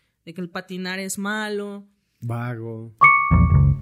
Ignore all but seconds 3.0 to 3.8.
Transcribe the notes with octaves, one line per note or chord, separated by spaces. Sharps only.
C#6 D6 C#7
A#1 E2
F#1 C#2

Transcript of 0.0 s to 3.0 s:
de que el patinar es malo. Vago.